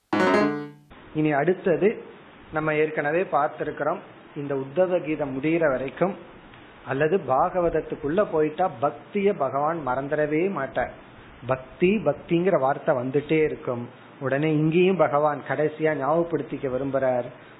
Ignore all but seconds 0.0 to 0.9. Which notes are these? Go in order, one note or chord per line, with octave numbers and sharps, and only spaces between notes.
G#2
F#3
F#2
G#3
D3